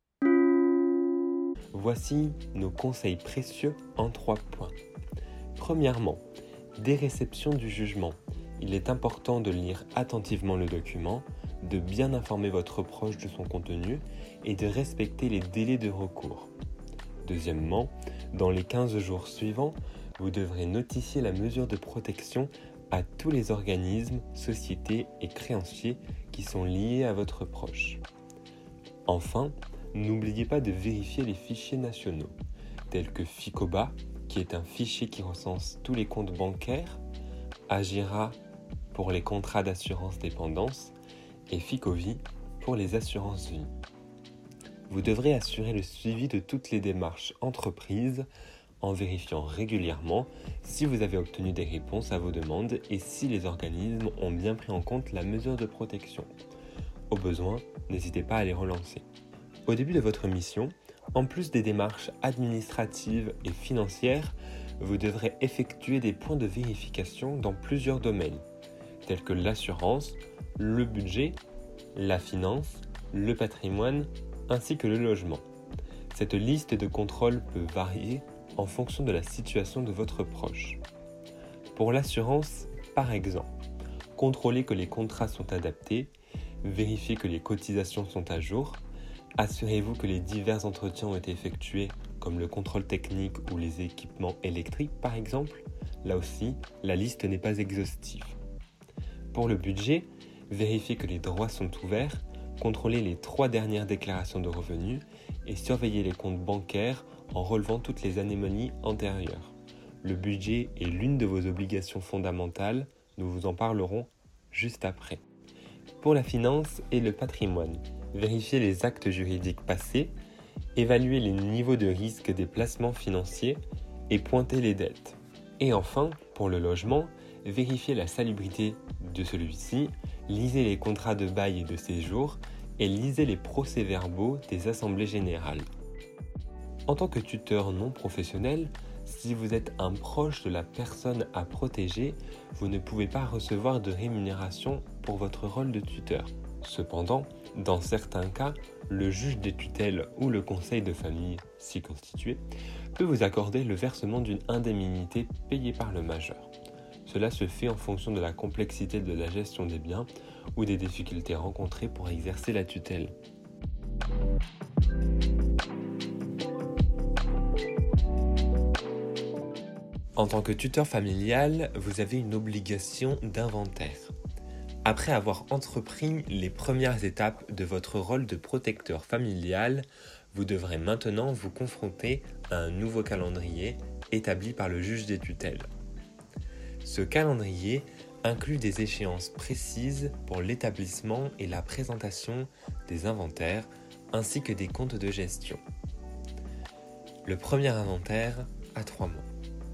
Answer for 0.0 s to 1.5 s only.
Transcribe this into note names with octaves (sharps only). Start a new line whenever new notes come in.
C#4 F4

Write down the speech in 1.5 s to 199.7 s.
voici nos conseils précieux en trois points. Premièrement, Dès réception du jugement, il est important de lire attentivement le document, de bien informer votre proche de son contenu et de respecter les délais de recours. Deuxièmement, dans les 15 jours suivants, vous devrez notifier la mesure de protection à tous les organismes, sociétés et créanciers qui sont liés à votre proche. Enfin, n'oubliez pas de vérifier les fichiers nationaux, tels que FICOBA, qui est un fichier qui recense tous les comptes bancaires, Agira pour les contrats d'assurance dépendance et Ficovi pour les assurances vie. Vous devrez assurer le suivi de toutes les démarches entreprises en vérifiant régulièrement si vous avez obtenu des réponses à vos demandes et si les organismes ont bien pris en compte la mesure de protection. Au besoin, n'hésitez pas à les relancer. Au début de votre mission, en plus des démarches administratives et financières, vous devrez effectuer des points de vérification dans plusieurs domaines, tels que l'assurance, le budget, la finance, le patrimoine ainsi que le logement. Cette liste de contrôles peut varier en fonction de la situation de votre proche. Pour l'assurance, par exemple, contrôlez que les contrats sont adaptés, vérifiez que les cotisations sont à jour, Assurez-vous que les divers entretiens ont été effectués, comme le contrôle technique ou les équipements électriques par exemple. Là aussi, la liste n'est pas exhaustive. Pour le budget, vérifiez que les droits sont ouverts, contrôlez les trois dernières déclarations de revenus et surveillez les comptes bancaires en relevant toutes les anomalies antérieures. Le budget est l'une de vos obligations fondamentales, nous vous en parlerons juste après. Pour la finance et le patrimoine, vérifier les actes juridiques passés, évaluer les niveaux de risque des placements financiers et pointer les dettes. Et enfin, pour le logement, vérifier la salubrité de celui-ci, lisez les contrats de bail et de séjour et lisez les procès-verbaux des assemblées générales. En tant que tuteur non professionnel, si vous êtes un proche de la personne à protéger, vous ne pouvez pas recevoir de rémunération pour votre rôle de tuteur. Cependant, dans certains cas, le juge des tutelles ou le conseil de famille, si constitué, peut vous accorder le versement d'une indemnité payée par le majeur. Cela se fait en fonction de la complexité de la gestion des biens ou des difficultés rencontrées pour exercer la tutelle. En tant que tuteur familial, vous avez une obligation d'inventaire. Après avoir entrepris les premières étapes de votre rôle de protecteur familial, vous devrez maintenant vous confronter à un nouveau calendrier établi par le juge des tutelles. Ce calendrier inclut des échéances précises pour l'établissement et la présentation des inventaires ainsi que des comptes de gestion. Le premier inventaire a trois mois.